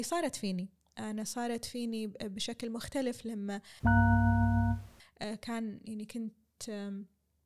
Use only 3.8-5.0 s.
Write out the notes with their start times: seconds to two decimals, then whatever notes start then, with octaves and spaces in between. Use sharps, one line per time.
3.83 B1 G2 A#3 F5 A#5 F#6